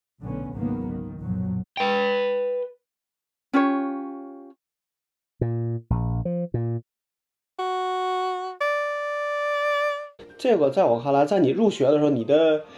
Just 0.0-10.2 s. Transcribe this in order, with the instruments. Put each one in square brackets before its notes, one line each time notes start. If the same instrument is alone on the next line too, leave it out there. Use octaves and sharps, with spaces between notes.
[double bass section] B1 A2 D3 B3 C#4
G#1 C#2 D#3 F#3 A#3 B3
D#3
B1 F#2 A#2 F3 F#3
[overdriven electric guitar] B4 G5
[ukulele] C#4 F4 G4 C#5
[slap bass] A#2
A#1
F3
A#2
[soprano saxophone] F#4
D5